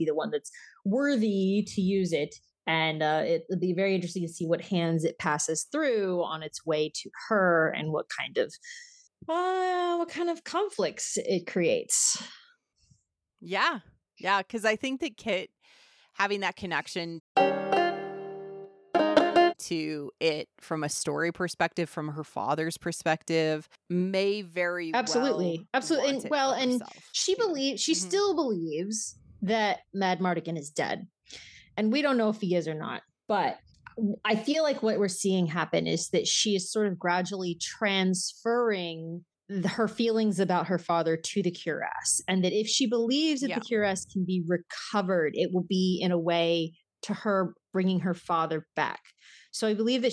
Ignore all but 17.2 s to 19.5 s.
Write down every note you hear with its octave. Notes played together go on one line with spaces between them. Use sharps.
D#3 G3 C#4 G4
G4
F4
G#3 D#4 F4
D#4
F4
F4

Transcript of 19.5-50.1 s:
to it from a story perspective, from her father's perspective, may very absolutely, well absolutely, and, well, and she believes she mm-hmm. still believes that Madmartigan is dead, and we don't know if he is or not. But I feel like what we're seeing happen is that she is sort of gradually transferring her feelings about her father to the cuirass and that if she believes that Yeah. the cuirass can be recovered it will be in a way to her bringing her father back so i believe that